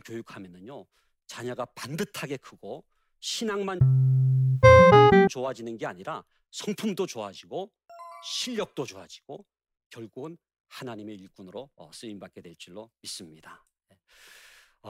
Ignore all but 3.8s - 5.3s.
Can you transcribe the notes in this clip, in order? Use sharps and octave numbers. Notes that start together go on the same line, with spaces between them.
C3
F2 A#2 C5
F3 F#3
B2 G#3 D4 G#4
F#3 G3 A#3 G4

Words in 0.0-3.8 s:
교육하면은요, 자녀가 반듯하게 크고 신앙만